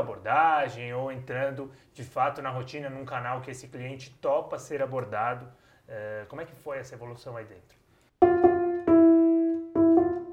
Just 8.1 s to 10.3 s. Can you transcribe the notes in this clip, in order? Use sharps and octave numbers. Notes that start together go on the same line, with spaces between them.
F4
F4
E4
E4
F4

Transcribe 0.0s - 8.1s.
abordagem ou entrando de fato na rotina num canal que esse cliente topa ser abordado? É, como é que foi essa evolução aí dentro?